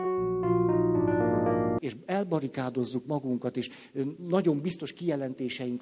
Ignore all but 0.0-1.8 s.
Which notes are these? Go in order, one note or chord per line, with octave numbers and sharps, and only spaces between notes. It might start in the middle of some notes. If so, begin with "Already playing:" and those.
Already playing: F#3 F#4
A#1
A#1 F4
A#1 D#4
G#2 D4
D4
A#1 A#3
G#3
A#1 A#3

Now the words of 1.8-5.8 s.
és elbarikádozzuk magunkat, és nagyon biztos kijelentéseink